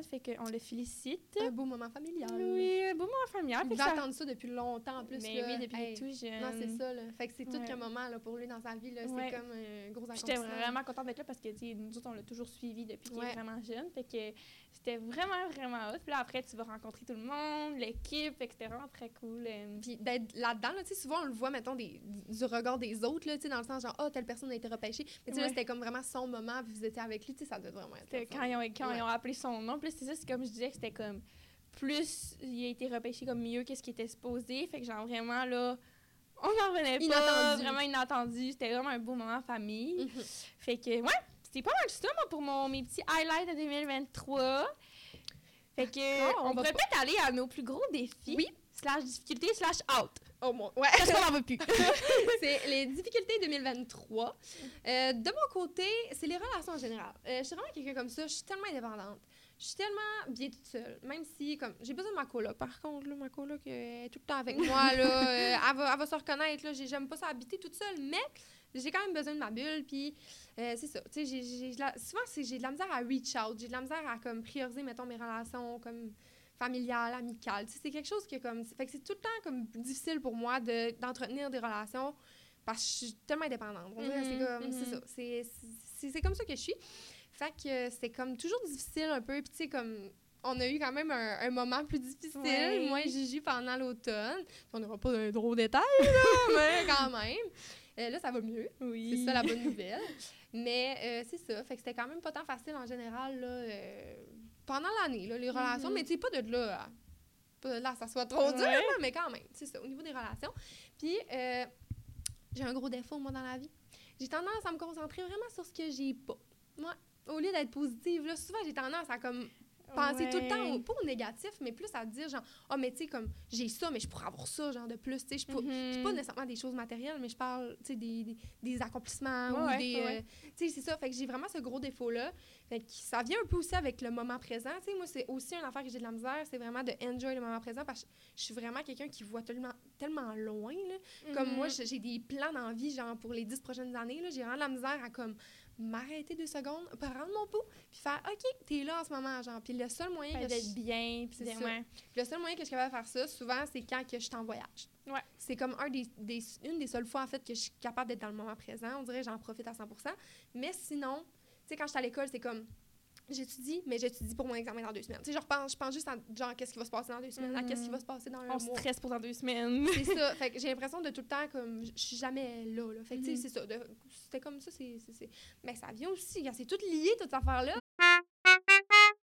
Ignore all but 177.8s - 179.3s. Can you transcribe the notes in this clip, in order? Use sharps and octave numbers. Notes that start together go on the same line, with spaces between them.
F4
F#4
G4
G#4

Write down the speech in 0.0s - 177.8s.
Fait qu'on le félicite. Un beau moment familial. Oui, un beau moment familial. Il ça- attendre ça depuis longtemps en plus. Mais là. oui, depuis Hey, tout jeune. Non, c'est ça. Là. Fait que c'est tout Ouais. qu'un moment là, pour lui dans sa vie. là. Ouais. C'est comme un gros J'étais accomplissement. vraiment contente d'être là parce que nous autres, on l'a toujours suivi depuis qu'il Ouais. est vraiment jeune. Fait que c'était vraiment, vraiment hot. Puis là, après, tu vas rencontrer tout le monde, l'équipe, fait que c'était vraiment très cool. euh. Puis d'être là-dedans, là, tu sais, souvent on le voit, mettons, des, du regard des autres, là, tu sais, dans le sens genre, oh, telle personne a été Mais tu sais, Ouais. c'était comme vraiment son moment, puis vous étiez avec lui, tu sais, ça devait vraiment être. Quand, ils ont, quand Ouais. ils ont appelé son nom. Plus c'est ça, c'est comme je disais que c'était comme plus il a été repêché comme mieux que ce qui était supposé. Fait que genre vraiment là, on n'en revenait pas. Inattendu. Vraiment inattendu. C'était vraiment un beau moment en famille. Mhm. Fait que ouais, c'était pas mal ça moi pour mon, mes petits highlights de 2023. Fait que on, on va pourrait peut-être aller à nos plus gros défis. Oui. Slash difficulté slash out. Oh mon. Ouais. Parce qu'on n'en veut plus. c'est les difficultés 2023. Euh, de mon côté, c'est les relations en général. Euh, je suis vraiment quelqu'un comme ça. Je suis tellement indépendante. Je suis tellement bien toute seule. Même si, comme, j'ai besoin de ma coloc. Par contre, là, ma coloc euh, est tout le temps avec moi. Là, euh, elle, va, elle va se reconnaître. Là, J'ai- j'aime pas ça habiter toute seule. Mais j'ai quand même besoin de ma bulle. Puis, euh, c'est ça. Tu sais, j'ai- j'ai souvent, c'est- j'ai de la misère à reach out. J'ai de la misère à, comme, prioriser, mettons, mes relations, comme Tu sais, c'est quelque chose que, comme, fait que c'est tout le temps, comme, difficile pour moi de- d'entretenir des relations parce que je suis tellement indépendante. C'est comme, c'est mhm. ça. C'est- comme ça que je suis. Fait que c'est comme toujours difficile un peu. Puis tu sais, comme, on a eu quand même un, un moment plus difficile, Ouais. moi et Gigi, pendant l'automne. On n'aura pas un gros détail, là, mais quand même. Euh, là, ça va mieux. Oui. C'est ça la bonne nouvelle. Mais euh, c'est ça. Fait que c'était quand même pas tant facile en général, là, euh, pendant l'année, les relations. Mhm. Mais tu sais, pas de là Pas de là, ça soit trop dur, Ouais. là, mais quand même, c'est ça, au niveau des relations. Puis, euh, j'ai un gros défaut, moi, dans la vie. J'ai tendance à me concentrer vraiment sur ce que j'ai pas. Moi, au lieu d'être positive, là, souvent, j'ai tendance à comme penser tout le temps, au, pas au négatif, mais plus à dire, genre, oh, mais tu sais, comme, j'ai ça, mais je pourrais avoir ça, genre, de plus, tu sais, je Mhm. c'est pas nécessairement des choses matérielles, mais je parle, tu sais, des, des, des accomplissements ou des... ouais, euh, tu sais, c'est ça. Fait que j'ai vraiment ce gros défaut-là. Fait que ça vient un peu aussi avec le moment présent. Tu sais, moi, c'est aussi une affaire que j'ai de la misère, c'est vraiment de enjoy le moment présent parce que je suis vraiment quelqu'un qui voit tellement, tellement loin, là. Comme Mhm. moi, j'ai j'ai des plans dans la vie, genre, pour les dix prochaines années, là. J'ai vraiment de la misère à, comme, m'arrêter deux secondes, prendre mon pouls, puis faire «OK, t'es là en ce moment, genre.» Puis le seul moyen Fait que d'être je- bien, puis C'est de- ça. ouais. le seul moyen que je suis capable de faire ça, souvent, c'est quand que je suis en voyage. Ouais. C'est comme un des, des- une des seules fois, en fait, que je suis capable d'être dans le moment présent. On dirait j'en profite à 100 Mais sinon, tu sais, quand je suis à l'école, c'est comme... J'étudie, mais j'étudie pour mon examen dans deux semaines. Tu sais, je repense, je pense juste à, genre, qu'est-ce qui va se passer dans deux semaines, à qu'est-ce qui va se passer dans un On mois. stresse pour dans deux semaines. C'est ça. Fait que j'ai l'impression de tout le temps, comme, je suis jamais là, là. Fait que, tu sais, Mhm. c'est ça. C'était comme ça, c'est... Mais ça vient aussi, c'est tout lié, toute cette affaire-là.